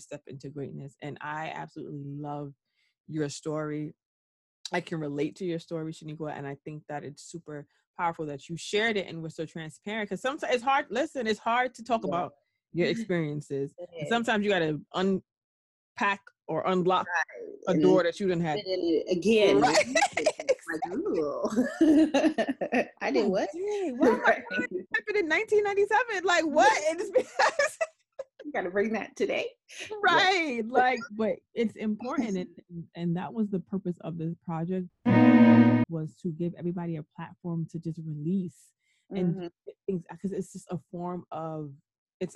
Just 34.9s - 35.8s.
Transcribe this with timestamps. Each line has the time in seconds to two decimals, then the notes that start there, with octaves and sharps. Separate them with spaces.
35.06 A#2 B3 D#4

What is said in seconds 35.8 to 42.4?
was to give everybody a platform to just release and mm-hmm. things because it's just a form of it's